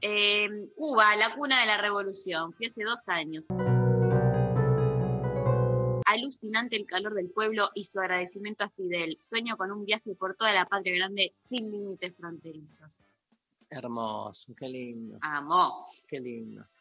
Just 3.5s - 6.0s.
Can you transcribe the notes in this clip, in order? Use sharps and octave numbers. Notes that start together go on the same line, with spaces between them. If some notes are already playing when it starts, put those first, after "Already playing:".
Already playing: C2 F#3
B4
B2 A#4
F#4
C2 G4
G#4
C2 A4
G#4
F#3 G#4
B4
C#5
B2 C5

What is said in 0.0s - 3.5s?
Eh, Cuba, la cuna de la revolución. Fui hace dos años.